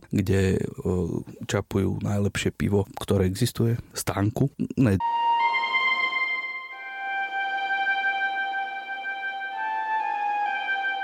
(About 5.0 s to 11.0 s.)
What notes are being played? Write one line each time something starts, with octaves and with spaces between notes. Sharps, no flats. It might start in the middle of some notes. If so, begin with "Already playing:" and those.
Already playing: A#5
C6
G5
G5
A5
G#5
G5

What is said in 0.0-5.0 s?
kde e, čapujú najlepšie pivo, ktoré existuje, stánku aj